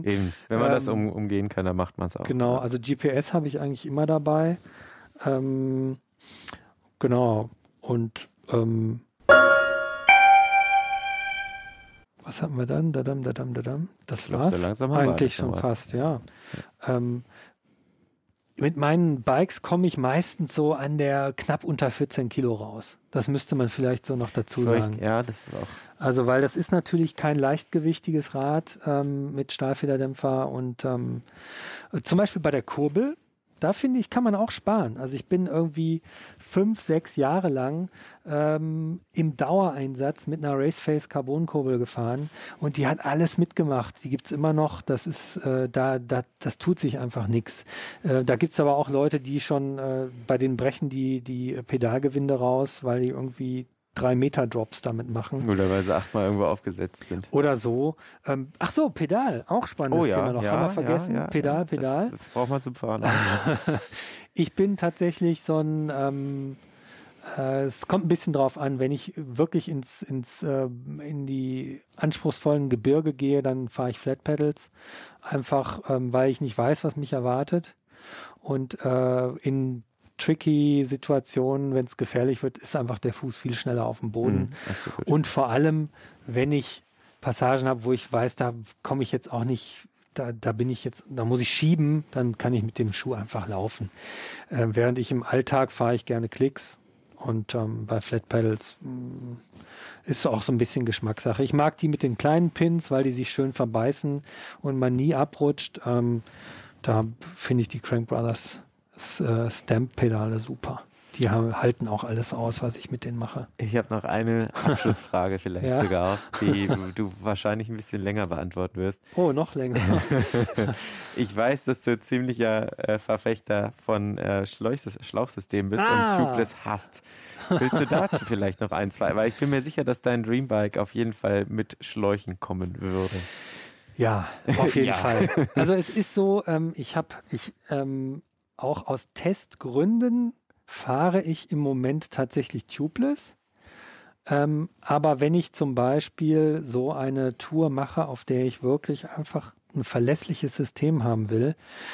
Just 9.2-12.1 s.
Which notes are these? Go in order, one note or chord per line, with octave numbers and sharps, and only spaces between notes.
C#5 D#5 F6
G5